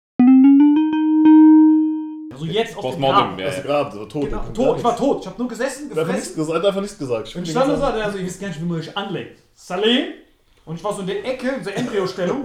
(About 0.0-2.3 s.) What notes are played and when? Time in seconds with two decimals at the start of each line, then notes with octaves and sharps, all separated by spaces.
0.20 B3
0.27 C4
0.44 C#4
0.60 D4
0.76 D#4
0.93 D#4
1.25 D#4